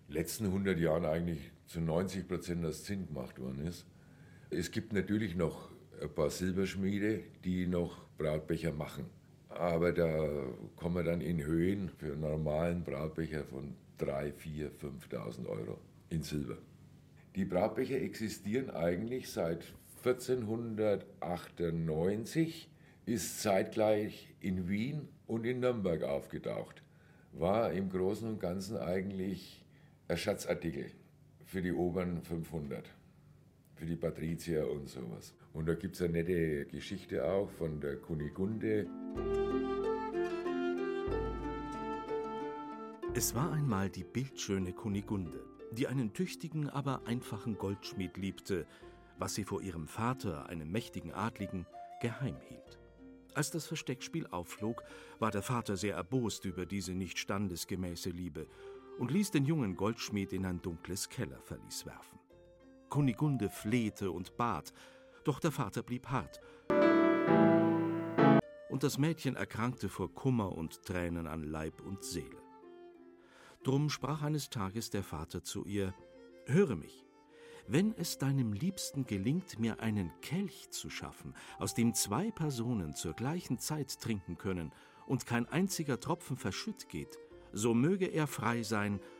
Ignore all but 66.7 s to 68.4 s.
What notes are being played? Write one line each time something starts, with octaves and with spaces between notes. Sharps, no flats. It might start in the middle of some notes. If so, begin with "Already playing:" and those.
Already playing: B2 F#3 A3 D4 E4
E4
A2 E3 G3
C#3 E3 A3